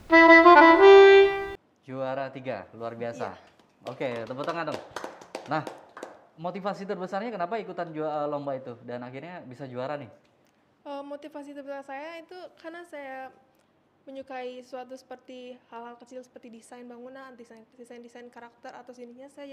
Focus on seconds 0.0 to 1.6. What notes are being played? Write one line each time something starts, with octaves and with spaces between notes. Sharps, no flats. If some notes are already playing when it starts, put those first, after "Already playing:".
E4
E4
F4
D4
E4
G4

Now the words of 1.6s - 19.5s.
Juara tiga, luar biasa. Oke, tepuk tangan dong. Nah, motivasi terbesarnya kenapa ikutan ju- eh, lomba itu dan akhirnya bisa juara nih? Eh, motivasi terbesar saya itu karena saya menyukai suatu seperti hal-hal kecil seperti desain bangunan, desain desain desain karakter atau sininya saya